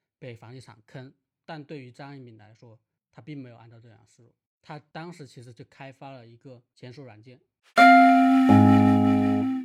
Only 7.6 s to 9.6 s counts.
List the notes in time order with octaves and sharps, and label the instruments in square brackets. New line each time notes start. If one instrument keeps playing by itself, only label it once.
[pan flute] C4 [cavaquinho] F5
[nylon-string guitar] G#2